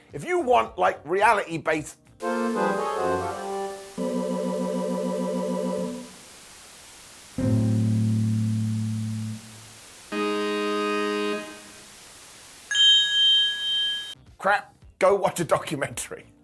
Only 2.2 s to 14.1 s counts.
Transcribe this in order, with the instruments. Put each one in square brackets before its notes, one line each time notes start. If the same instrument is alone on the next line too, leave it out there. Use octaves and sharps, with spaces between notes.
[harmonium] A#3 F4 A4 C5
F3 G3 D4 G#4 B4 C5
G#4 A4 C#5 D#5
F#2 F3 F#4 C5 F#5
F4 G4 A4
G3 D5
[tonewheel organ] F#3 B3 A4 C5 D5 B5
[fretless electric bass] A2 F#3 C4
[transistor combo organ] G#3 D#4
[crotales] G#6 G7